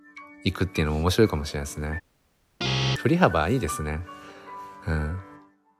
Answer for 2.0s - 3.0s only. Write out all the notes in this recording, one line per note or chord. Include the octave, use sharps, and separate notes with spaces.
C2 F4 G#4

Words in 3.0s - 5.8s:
振り幅いいですね。うん。